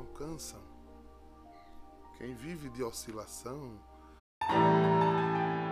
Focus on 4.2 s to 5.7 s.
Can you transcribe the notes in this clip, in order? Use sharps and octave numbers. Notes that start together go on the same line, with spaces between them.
A5
A2 E3 G3 A#5
A#5
A5
G#5
G5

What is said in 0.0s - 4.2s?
alcançam. Quem vive de oscilação,